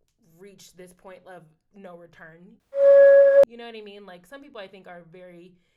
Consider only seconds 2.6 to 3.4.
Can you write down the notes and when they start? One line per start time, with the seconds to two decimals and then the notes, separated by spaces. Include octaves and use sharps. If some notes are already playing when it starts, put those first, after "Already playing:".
2.74 C#5